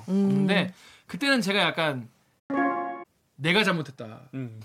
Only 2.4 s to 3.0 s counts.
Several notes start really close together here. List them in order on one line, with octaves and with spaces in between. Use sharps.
C#4 C#5 F4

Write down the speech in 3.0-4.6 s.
내가 잘못했다. 음.